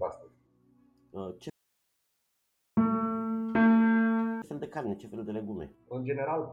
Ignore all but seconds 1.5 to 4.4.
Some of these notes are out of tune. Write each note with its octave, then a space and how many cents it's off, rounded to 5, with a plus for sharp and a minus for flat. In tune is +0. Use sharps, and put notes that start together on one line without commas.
A3 +30
A3 +40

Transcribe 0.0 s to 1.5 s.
astăzi. Uh, Ce